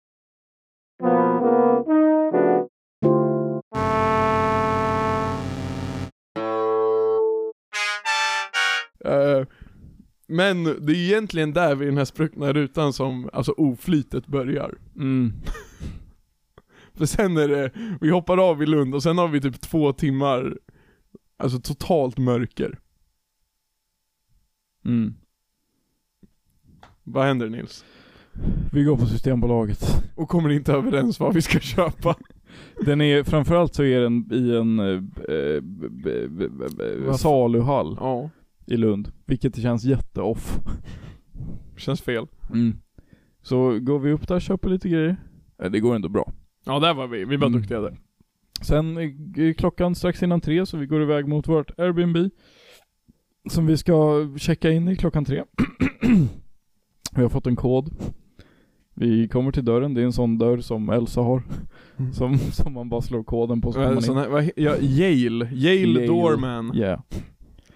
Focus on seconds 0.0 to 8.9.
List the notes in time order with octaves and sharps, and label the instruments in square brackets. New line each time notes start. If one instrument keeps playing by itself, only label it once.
[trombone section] B2 F3 A#3 B3
C#2 A#3 B3
D#4
C#3 F3 A3 B3 D4 F#4
[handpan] D3 A3 E4 F4 G4 C5
[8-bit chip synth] G1 F#2 C3 [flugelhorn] A3
[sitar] A2
[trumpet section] G#3
G3 A3 G4 D5 A5
C#4 D#4 A#4 C#5 F#5 G5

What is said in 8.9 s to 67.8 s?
Eh, men det är egentligen där vid den här spruckna rutan som, alltså oflytet börjar. Mm. För sen är det, vi hoppar av i Lund och sen har vi typ två timmar, alltså totalt mörker. Mm. Vad händer Nils? Vi går på Systembolaget. Och kommer inte överens vad vi ska köpa. Den är, framförallt så är den i en eh, eh, saluhall Ja, i Lund. Vilket känns jätteoff. känns fel. Mm. Så går vi upp där och köper lite grejer. Eh, Det går ändå bra. Ja, där var vi. Vi var Mm. duktiga där. Sen är klockan strax innan tre så vi går iväg mot vårt Airbnb. Som vi ska checka in i klockan tre. vi har fått en kod. Vi kommer till dörren, det är en sån dörr som Elsa har. Mm. Som, som man bara slår koden på så kommer man in. här, vad, he- ja, Yale. Yale, Yale. Doorman. Yeah.